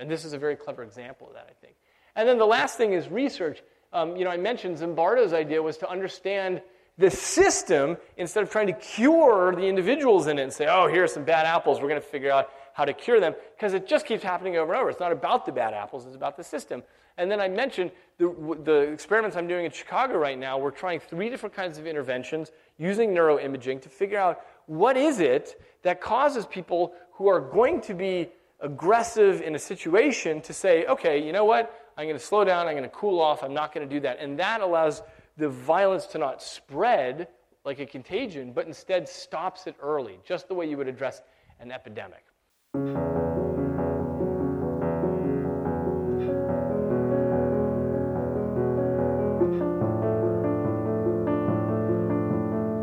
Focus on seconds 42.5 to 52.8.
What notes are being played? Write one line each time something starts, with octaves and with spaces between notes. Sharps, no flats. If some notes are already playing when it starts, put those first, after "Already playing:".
C#3
E2
E2
F#3
C#3
E2
E2
F#3
C#3
E2
E2
F#3
C#3
E2
E2
F#3
B2
C#4
E2
G#3
B2
C#4
E2
G#3
B2
C#4
E2
G#3
B2
C#4
E2
G#3
F3
D4
A2
A3
F3
D4
A2
A3
F3
D4
A2
A3
F3
D4
A2
A3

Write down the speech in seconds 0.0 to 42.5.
And this is a very clever example of that, I think. And then the last thing is research. Um, you know, I mentioned Zimbardo's idea was to understand the system instead of trying to cure the individuals in it and say, oh, here are some bad apples, we're going to figure out how to cure them, because it just keeps happening over and over. It's not about the bad apples, it's about the system. And then I mentioned the, the experiments I'm doing in Chicago right now. We're trying three different kinds of interventions using neuroimaging to figure out what is it that causes people who are going to be aggressive in a situation to say, okay, you know what? I'm going to slow down, I'm going to cool off, I'm not going to do that. And that allows the violence to not spread like a contagion, but instead stops it early, just the way you would address an epidemic.